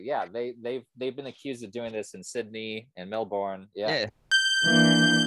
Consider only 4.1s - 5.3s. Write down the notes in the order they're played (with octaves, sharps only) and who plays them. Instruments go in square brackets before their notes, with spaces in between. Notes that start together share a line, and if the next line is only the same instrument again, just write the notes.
[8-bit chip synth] G6
[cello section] E3 A#3 D4